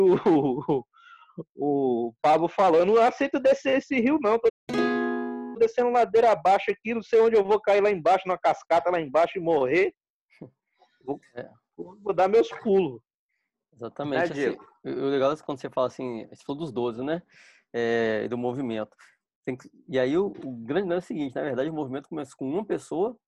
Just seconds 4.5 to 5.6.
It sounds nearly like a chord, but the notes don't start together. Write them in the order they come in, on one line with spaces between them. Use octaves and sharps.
B3 G#4 F4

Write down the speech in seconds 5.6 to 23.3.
descendo ladeira abaixo aqui, não sei onde eu vou cair lá embaixo, numa cascata lá embaixo e morrer. Vou, é. vou dar meus pulos. Exatamente. É, assim, o legal é quando você fala assim, você falou dos 12, né? É, do movimento. Que, e aí o, o grande lance é o seguinte, na verdade o movimento começa com uma pessoa,